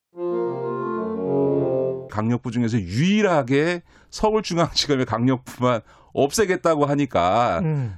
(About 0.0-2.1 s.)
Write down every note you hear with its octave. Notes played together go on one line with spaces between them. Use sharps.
F3
A#3
C3
F4
A3
F#2
F#2
C#3
F2
C3
F2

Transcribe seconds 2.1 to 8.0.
강력부 중에서 유일하게 서울중앙지검의 강력부만 없애겠다고 하니까 음.